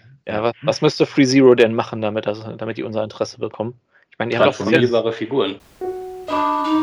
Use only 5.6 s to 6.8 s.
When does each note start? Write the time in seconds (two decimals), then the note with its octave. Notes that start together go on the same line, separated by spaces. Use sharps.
5.81 F#4
6.28 D4 D#5 B5 D6
6.64 D#4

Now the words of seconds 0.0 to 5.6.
ja was, was müsste Free Zero denn machen, damit, das, damit die unser Interesse bekommen? Ich meine, die haben doch bis jetzt Transformierbare Figuren.